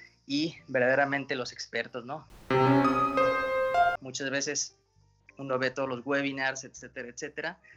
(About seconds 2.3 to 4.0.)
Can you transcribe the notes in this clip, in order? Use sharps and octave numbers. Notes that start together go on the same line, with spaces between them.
C3
C#4
D#6
C5
F5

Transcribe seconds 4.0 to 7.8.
Muchas veces uno ve todos los webinars, etcétera, etcétera,